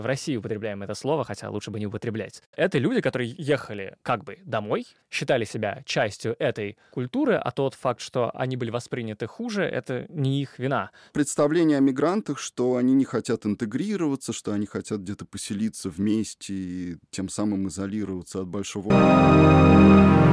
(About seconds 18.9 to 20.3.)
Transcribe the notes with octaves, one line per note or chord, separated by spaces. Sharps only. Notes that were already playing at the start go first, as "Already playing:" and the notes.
Already playing: F2 C3 D#3 G3 D#6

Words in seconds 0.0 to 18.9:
в России употребляем это слово, хотя лучше бы не употреблять. Это люди, которые ехали как бы домой, считали себя частью этой культуры, а тот факт, что они были восприняты хуже, это не их вина. Представление о мигрантах, что они не хотят интегрироваться, что они хотят где-то поселиться вместе и тем самым изолироваться от большого